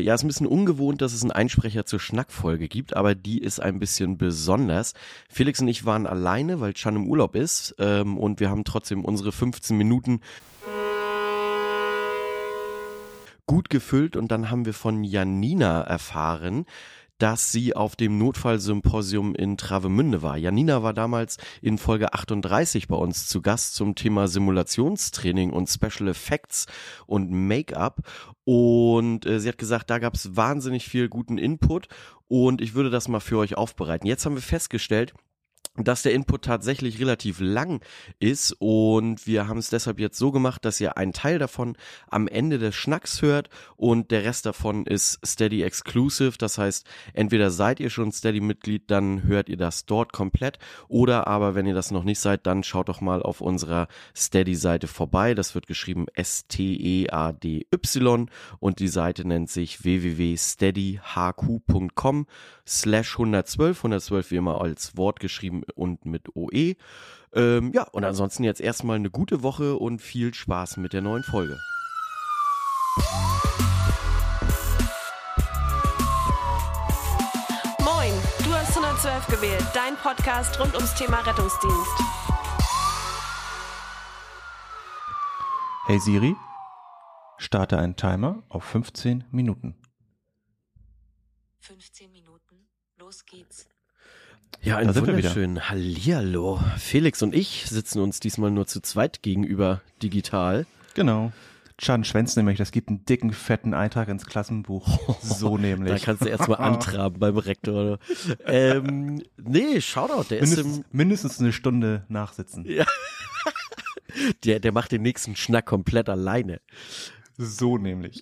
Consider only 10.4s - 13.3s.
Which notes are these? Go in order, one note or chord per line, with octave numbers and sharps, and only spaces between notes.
G#3 B4